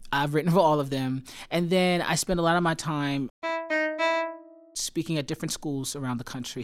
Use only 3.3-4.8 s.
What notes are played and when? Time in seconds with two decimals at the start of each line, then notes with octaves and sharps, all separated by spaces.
3.43 E4
3.70 D#4
3.99 E4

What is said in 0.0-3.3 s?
I've written for all of them, and then I spend a lot of my time